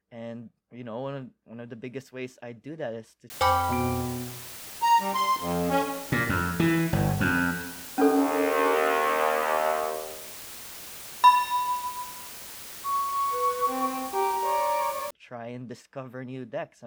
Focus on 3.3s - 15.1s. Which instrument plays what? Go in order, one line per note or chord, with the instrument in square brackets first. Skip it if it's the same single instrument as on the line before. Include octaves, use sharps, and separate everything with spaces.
[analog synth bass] F2 [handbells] C5 G#5 D6 [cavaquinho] G5 B5
[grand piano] B2 D7
[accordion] A#5
G3
C6
F2
C#4
[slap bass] A#2
F2
E3
G1
F2
[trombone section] D#2 [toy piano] C#4 D4 A4
[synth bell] B5
[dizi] C#6
[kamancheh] B4
C4
[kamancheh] G4 [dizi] A#5
[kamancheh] C#5 D5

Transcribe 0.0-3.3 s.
And you know, one of one of the biggest ways I do that is to